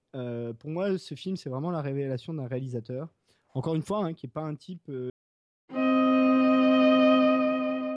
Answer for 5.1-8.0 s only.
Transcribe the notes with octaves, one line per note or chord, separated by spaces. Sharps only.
C4 D#5